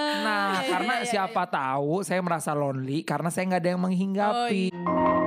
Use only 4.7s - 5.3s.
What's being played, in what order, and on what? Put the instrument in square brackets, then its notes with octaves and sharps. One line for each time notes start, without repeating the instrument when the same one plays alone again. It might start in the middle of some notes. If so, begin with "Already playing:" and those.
Already playing: [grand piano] F3 A#5
C4 D#4 C6
A#5
C6